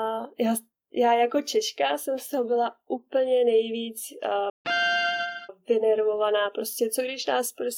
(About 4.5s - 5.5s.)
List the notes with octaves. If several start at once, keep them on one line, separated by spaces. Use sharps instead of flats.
F5 G6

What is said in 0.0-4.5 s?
já, já jako Češka jsem toho byla úplně nejvíc uh,